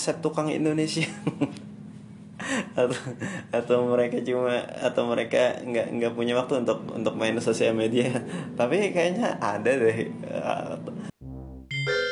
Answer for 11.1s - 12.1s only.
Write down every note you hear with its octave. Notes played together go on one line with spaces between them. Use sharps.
C2
C#3 C7 G7
G1 G#4 B4 C5 F6 G6 A6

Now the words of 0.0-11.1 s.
sep tukang Indonesia. Atau atau mereka cuma atau mereka nggak nggak punya waktu untuk untuk main sosial media. Tapi kayaknya ada deh